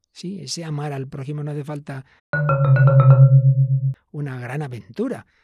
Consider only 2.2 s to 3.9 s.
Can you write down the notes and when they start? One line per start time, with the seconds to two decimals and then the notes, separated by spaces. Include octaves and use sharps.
2.33 D3
2.49 C#3
2.65 C3
2.76 D3
2.88 C#3
2.99 C3
3.11 C#3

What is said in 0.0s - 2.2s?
Sí, ese amar al prójimo no hace falta